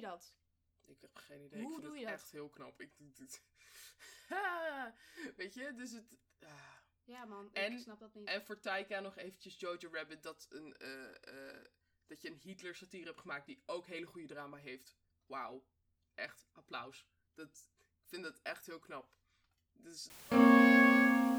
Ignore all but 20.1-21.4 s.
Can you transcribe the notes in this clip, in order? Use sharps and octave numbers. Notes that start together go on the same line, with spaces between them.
A#3 C4 C#5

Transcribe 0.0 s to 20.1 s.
dat? Ik heb geen idee. Hoe ik vind doe het je dat? echt heel knap. Ik, Weet je, dus het... ah. Ja man, En- ik snap dat niet. En voor Taika nog eventjes Jojo Rabbit dat, een, eh, eh, dat je een Hitler satire hebt gemaakt die ook hele goede drama heeft. Wauw. Echt applaus. Dat, ik vind dat echt heel knap. Dus